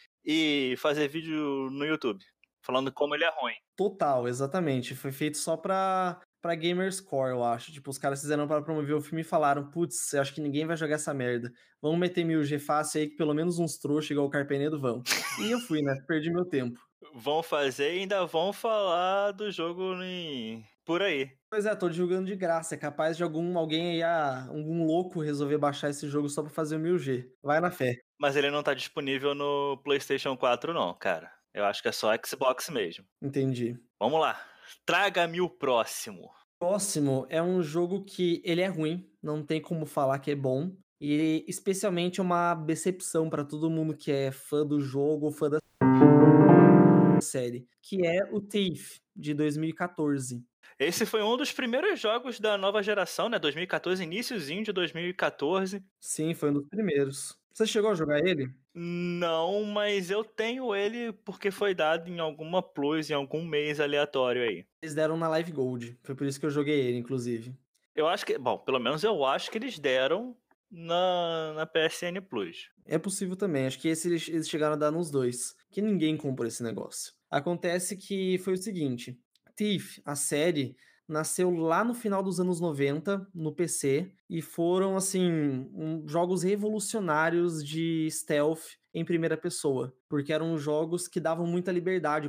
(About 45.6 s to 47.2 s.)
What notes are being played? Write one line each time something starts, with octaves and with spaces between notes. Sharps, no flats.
C3
D3
D#3
G3
F3
G3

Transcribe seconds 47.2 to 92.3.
série, que é o Thief de 2014. Esse foi um dos primeiros jogos da nova geração, né? 2014, iníciozinho de 2014. Sim, foi um dos primeiros. Você chegou a jogar ele? Não, mas eu tenho ele porque foi dado em alguma plus, em algum mês aleatório aí. Eles deram na Live Gold. Foi por isso que eu joguei ele, inclusive. Eu acho que, bom, pelo menos eu acho que eles deram na, na PSN Plus. É possível também. Acho que esse eles, eles chegaram a dar nos dois. Que ninguém comprou esse negócio. Acontece que foi o seguinte: Thief, a série, nasceu lá no final dos anos 90 no PC e foram assim um, jogos revolucionários de stealth em primeira pessoa, porque eram jogos que davam muita liberdade